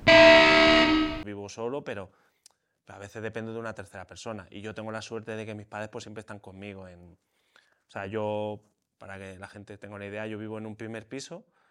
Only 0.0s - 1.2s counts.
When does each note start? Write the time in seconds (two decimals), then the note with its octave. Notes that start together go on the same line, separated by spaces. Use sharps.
0.08 D#4 E5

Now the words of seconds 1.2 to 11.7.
vivo solo, pero, a veces depende de una tercera persona, y yo tengo la suerte de que mis padres pues siempre están conmigo en, o sea, yo, para que la gente tenga una idea, yo vivo en un primer piso